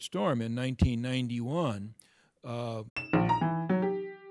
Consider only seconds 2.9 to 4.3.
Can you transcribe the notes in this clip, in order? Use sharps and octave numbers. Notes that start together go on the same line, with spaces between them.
E7
A#1
A#5
E3
F#3
G4